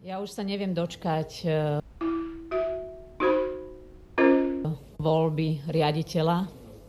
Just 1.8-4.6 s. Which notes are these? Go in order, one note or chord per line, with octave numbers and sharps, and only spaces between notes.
E4
F#4 E5
D#4 F#4 C5 B5
C#4 F4 A#4 C5 D#5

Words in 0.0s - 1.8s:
Ja už sa neviem dočkať e,